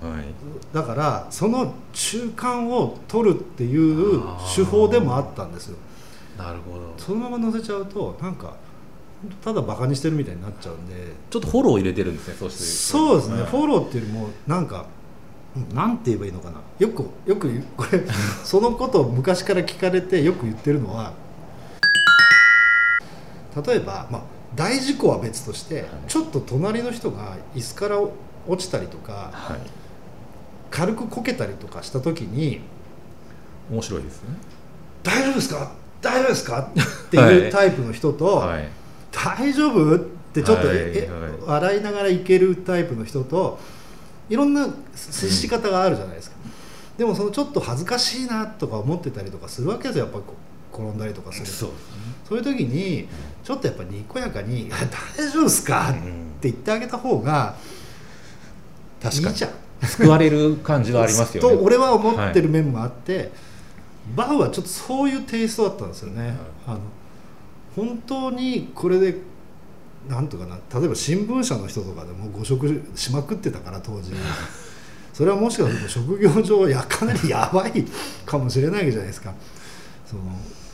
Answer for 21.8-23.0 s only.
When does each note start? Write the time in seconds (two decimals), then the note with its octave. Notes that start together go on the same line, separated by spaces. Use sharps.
21.83 G#6
21.95 F#7
22.07 F6
22.19 A#6
22.31 B6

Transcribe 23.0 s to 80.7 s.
例えば、まあ、大事故は別としてちょっと隣の人が椅子から落ちたりとかはい。軽くこけたりとかした時に面白いですね「大丈夫ですか？大丈夫ですか?」っていうタイプの人と「はい。大丈夫?」ってちょっと、はい笑いながらいけるタイプの人といろんな接し方があるじゃないですか、でもそのちょっと恥ずかしいなとか思ってたりとかするわけですよ。やっぱり転んだりとかすると。そうそういう時にちょっとやっぱにこやかに「大丈夫ですか?」って言ってあげた方がい確かに。いじゃん。救われる感じはありますよね。と俺は思ってる面もあって、バウはちょっとそういうテイストだったんですよね、あの本当にこれでなんとかな例えば新聞社の人とかでも誤植しまくってたから当時。それはもしかすると職業上やかなりやばいかもしれないじゃないですか。その